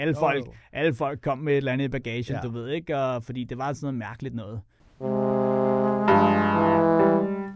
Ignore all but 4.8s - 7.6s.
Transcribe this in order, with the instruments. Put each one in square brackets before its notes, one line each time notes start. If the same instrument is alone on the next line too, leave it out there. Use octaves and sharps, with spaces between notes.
[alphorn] C3 [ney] G#3
[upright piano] G2 F3
[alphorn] E3
[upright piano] G3